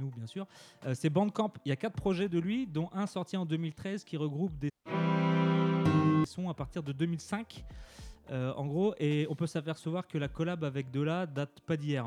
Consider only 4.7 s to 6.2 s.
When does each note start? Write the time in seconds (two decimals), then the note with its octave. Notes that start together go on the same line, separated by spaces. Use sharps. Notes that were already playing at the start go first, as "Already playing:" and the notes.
4.87 E3 G3 C4
5.85 D#3